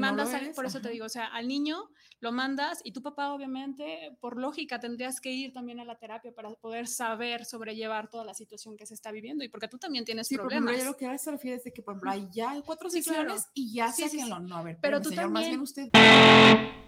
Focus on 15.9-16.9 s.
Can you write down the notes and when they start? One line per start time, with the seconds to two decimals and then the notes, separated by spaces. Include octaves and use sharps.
15.95 C3 A3